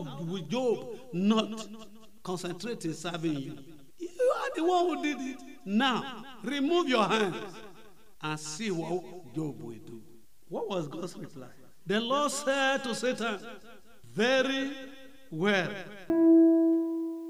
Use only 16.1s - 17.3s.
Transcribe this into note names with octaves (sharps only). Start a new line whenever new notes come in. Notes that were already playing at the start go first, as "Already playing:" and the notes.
Already playing: E4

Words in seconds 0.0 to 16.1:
will Job not concentrate in serving you? You are the one who did it. Now, remove your hands and see what Job will do. What was God's reply? The Lord said to Satan, Very well.